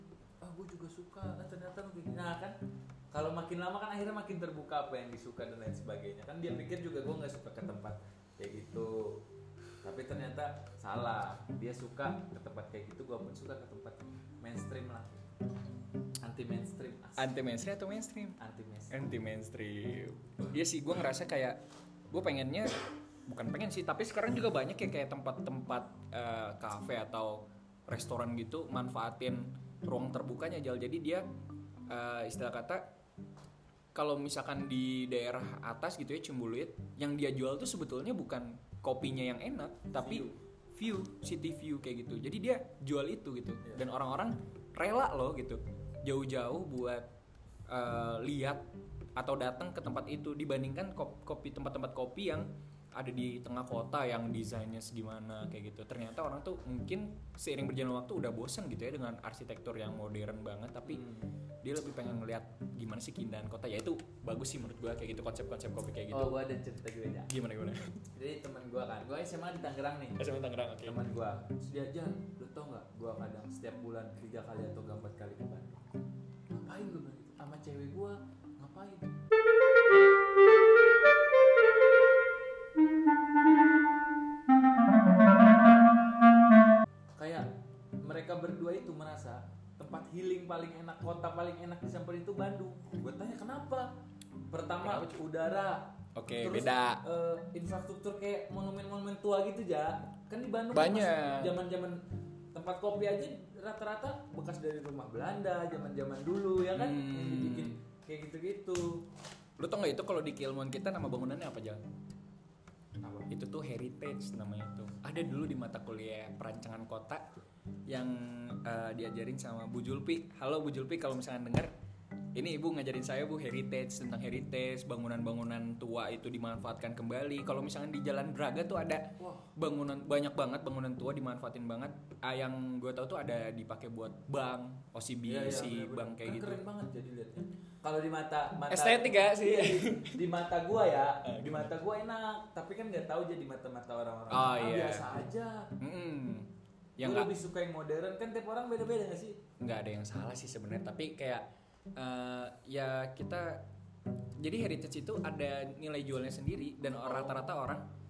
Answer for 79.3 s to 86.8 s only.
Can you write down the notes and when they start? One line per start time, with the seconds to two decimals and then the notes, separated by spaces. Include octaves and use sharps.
79.32 A4
79.46 A#4
79.60 C5
79.75 A#4
79.89 G4
80.36 G4
80.47 A4
80.75 A#4
81.04 D5
81.33 C5
81.56 A#4
81.62 A4
81.80 C5
81.91 A#4
82.00 C5
82.77 D#4
83.06 D4
83.34 D4
83.45 D#4
83.56 D4
84.49 C4
84.63 C4
84.77 A#3
84.87 G3
84.91 A3
85.06 F#3
85.18 A3
85.26 G3
85.39 A#3
85.44 A3
85.64 A#3
86.21 A#3
86.50 A3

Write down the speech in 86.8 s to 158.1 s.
Kayak mereka berdua itu merasa tempat healing paling enak kota paling enak di Sampel itu Bandung. Gue tanya kenapa? Pertama Kenapa, udara. Oke, Terus, beda. eh, infrastruktur kayak monumen-monumen tua gitu ja. Kan di Bandung Banyak. zaman-zaman tempat kopi aja rata-rata bekas dari rumah Belanda zaman-zaman dulu ya kan? Hmm. yang dibikin kayak gitu-gitu. Lu tau nggak itu kalau di keilmuan kita nama bangunannya apa jalan apa? Itu tuh heritage namanya tuh. Ada dulu di mata kuliah perancangan kota yang eh, diajarin sama Bu Julpi. Halo Bu Julpi kalau misalnya denger ini ibu ngajarin saya bu heritage tentang heritage bangunan-bangunan tua itu dimanfaatkan kembali. Kalau misalnya di Jalan Braga tuh ada bangunan banyak banget bangunan tua dimanfaatin banget. Ah, yang gue tahu tuh ada dipakai buat bank OCBC iya, bener-bener. bank kayak Kan gitu. keren banget jadi liatnya kalau di mata mata Estetik ya sih. Iya, di, di mata gua ya di mata gua enak. Tapi kan nggak tahu jadi mata-mata orang-orang Oh, Ah, iya. biasa aja. Mm-mm. yang yang nggak lebih suka yang modern. Kan tiap orang beda-beda gak sih? Nggak ada yang salah sih sebenarnya. Tapi kayak eh, ya kita jadi heritage itu ada nilai jualnya sendiri. Dan Oh. rata-rata orang